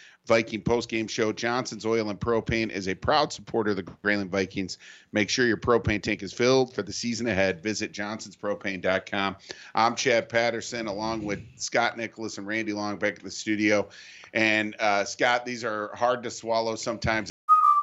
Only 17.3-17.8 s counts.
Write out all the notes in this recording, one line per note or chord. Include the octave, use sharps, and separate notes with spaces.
D#6
D6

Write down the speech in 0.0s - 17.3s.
Viking postgame show. Johnson's Oil and Propane is a proud supporter of the Grayling Vikings. Make sure your propane tank is filled for the season ahead. Visit johnsonspropane.com. I'm Chad Patterson, along with Scott Nicholas and Randy Long back in the studio. And uh, Scott, these are hard to swallow sometimes,